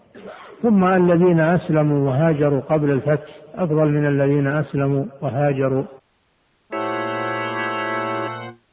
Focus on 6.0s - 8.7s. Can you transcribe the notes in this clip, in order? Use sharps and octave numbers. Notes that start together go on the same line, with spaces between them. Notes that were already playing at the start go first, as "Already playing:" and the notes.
A#2 A3 E4 G4 C5 C#5 F#5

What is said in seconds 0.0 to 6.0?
ثم الذين أسلموا وهاجروا قبل الفتح أفضل من الذين أسلموا وهاجروا